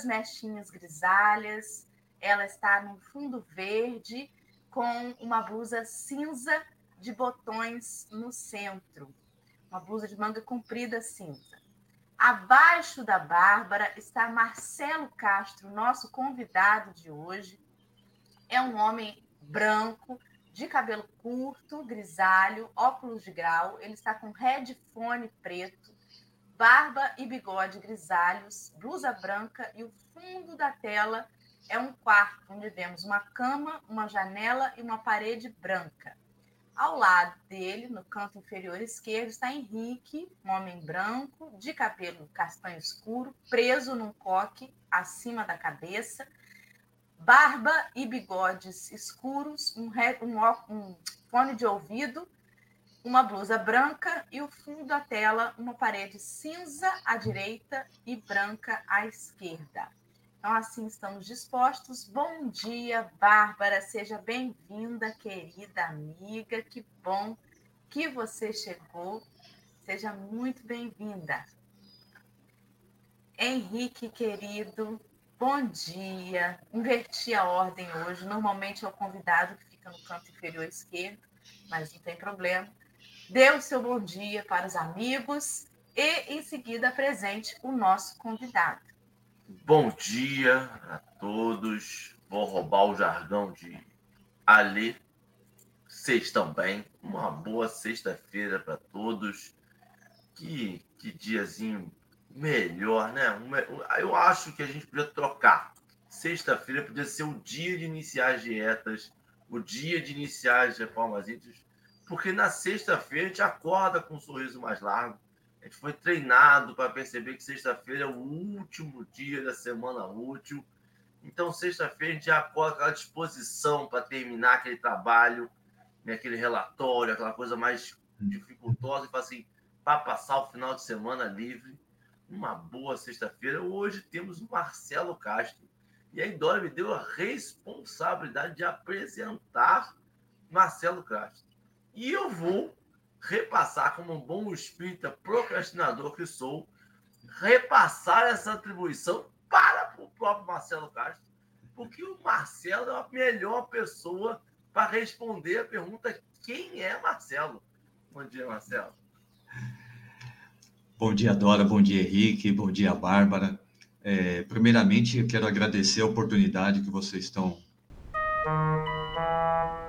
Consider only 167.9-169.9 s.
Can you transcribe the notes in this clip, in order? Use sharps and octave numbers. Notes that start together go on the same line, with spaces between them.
D#5
D#3
B5
E3